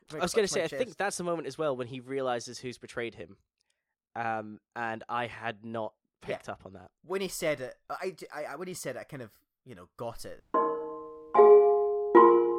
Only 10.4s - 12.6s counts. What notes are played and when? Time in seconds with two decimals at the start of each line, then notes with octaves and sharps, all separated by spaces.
10.54 D#4 A#4 D#5 C6
11.34 G#4 F5 G#5 C6
12.15 F4 A#4 G#5 C6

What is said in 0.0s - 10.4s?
I was going to say, I think that's the moment as well when he realizes who's betrayed him, um, and I had not picked up on that. when he said it, I, I, when he said it, I kind of you know got it.